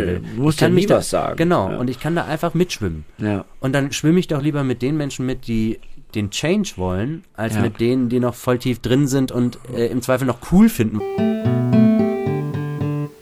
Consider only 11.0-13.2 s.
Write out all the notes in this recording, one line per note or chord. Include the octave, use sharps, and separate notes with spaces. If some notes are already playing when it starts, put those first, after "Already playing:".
Already playing: G4
A3
B2
A3
G4
D3
D3
D3